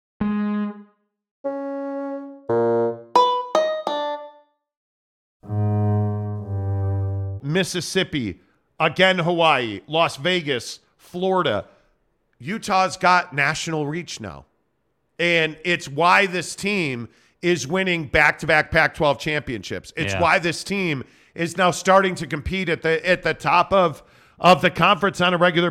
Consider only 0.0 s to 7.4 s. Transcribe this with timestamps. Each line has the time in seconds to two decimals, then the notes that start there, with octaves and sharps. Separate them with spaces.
0.21 G#3
1.45 C#4
2.49 A#2
3.15 B4
3.55 D#5
3.87 D4
5.45 G#2
6.39 G2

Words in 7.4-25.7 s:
Mississippi, again Hawaii, Las Vegas, Florida. Utah's got national reach now. And it's why this team is winning back to back Pac 12 championships. It's Yeah. why this team is now starting to compete at the at the top of of the conference on a regular